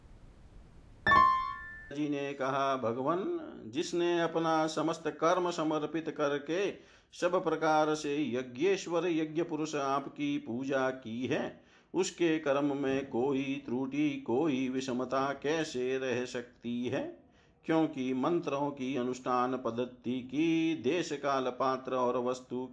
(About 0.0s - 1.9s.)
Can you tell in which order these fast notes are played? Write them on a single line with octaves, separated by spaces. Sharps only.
A6 C#6 C6